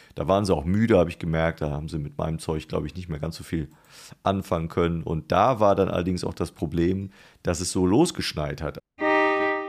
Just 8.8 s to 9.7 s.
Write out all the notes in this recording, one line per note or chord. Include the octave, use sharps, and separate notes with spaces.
D#4 G4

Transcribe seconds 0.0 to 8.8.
da waren sie auch müde, habe ich gemerkt. Da haben sie mit meinem Zeug, glaube ich, nicht mehr ganz so viel anfangen können. Und da war dann allerdings auch das Problem, dass es so losgeschneit hat.